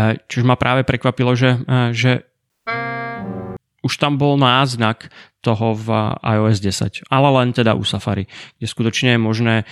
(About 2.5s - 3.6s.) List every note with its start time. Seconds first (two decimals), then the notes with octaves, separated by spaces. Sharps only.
2.68 C3 A#3
3.17 A#1 F#2 G3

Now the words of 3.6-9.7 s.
už tam bol náznak toho v iOS 10, ale len teda u Safari, kde skutočne je možné